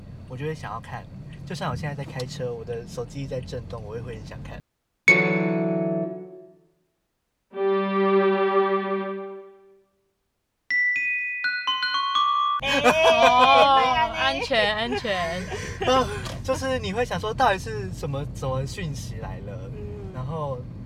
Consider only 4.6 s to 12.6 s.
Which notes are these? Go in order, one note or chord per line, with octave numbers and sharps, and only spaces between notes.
D3 E3 F#3 C#7
G3 G4
B6
D#7
F#6
C6
F#6
C#6
D6